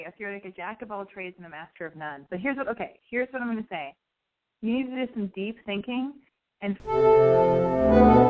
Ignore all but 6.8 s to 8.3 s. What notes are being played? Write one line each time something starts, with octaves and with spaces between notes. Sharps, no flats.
C3 A4
C3
F3
C3
C3
D2
B3 B4
B2 A4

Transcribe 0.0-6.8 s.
you. If you're like a jack of all trades and a master of none, but here's what. Okay, here's what I'm going to say. You need to do some deep thinking and